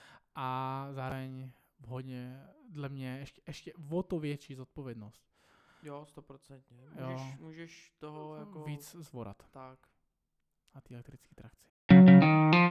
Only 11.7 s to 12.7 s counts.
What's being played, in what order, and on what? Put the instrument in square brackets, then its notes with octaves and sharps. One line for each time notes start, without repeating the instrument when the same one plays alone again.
[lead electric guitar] C#3 [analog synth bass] F#3
[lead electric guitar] C#3
D#3
F3